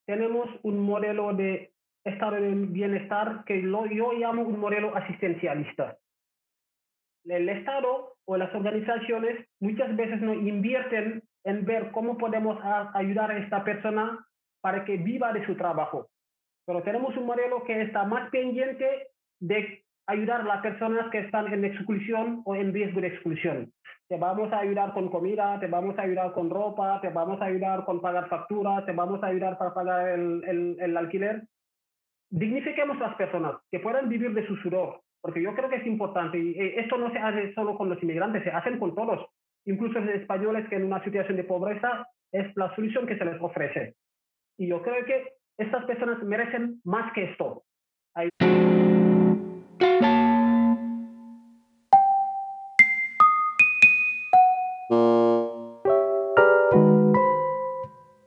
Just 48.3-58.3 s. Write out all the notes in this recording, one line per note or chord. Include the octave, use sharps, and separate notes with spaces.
F3 G#3 C4 D4 F#4
F#4 F5
A#3 C#5 A5
G5
C7
D#6
D#7
D#7
F#5
A#2
G4 C#5 E5
G4 G#4 B4 D5 A#5 F6
D#3 G#3 F#4 B4
C5 B5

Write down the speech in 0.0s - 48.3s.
tenemos un modelo de estado de bienestar que lo, yo llamo un modelo asistencialista. El Estado o las organizaciones muchas veces no invierten en ver cómo podemos ayudar a esta persona para que viva de su trabajo pero tenemos un modelo que está más pendiente de ayudar a las personas que están en exclusión o en riesgo de exclusión. Te vamos a ayudar con comida, te vamos a ayudar con ropa, te vamos a ayudar con pagar facturas, te vamos a ayudar para pagar el, el, el alquiler. Dignifiquemos a las personas, que puedan vivir de su sudor, porque yo creo que es importante. Y eh, esto no se hace solo con los inmigrantes, se hacen con todos, incluso los españoles que en una situación de pobreza es la solución que se les ofrece. Y yo creo que estas personas merecen más que esto. Hay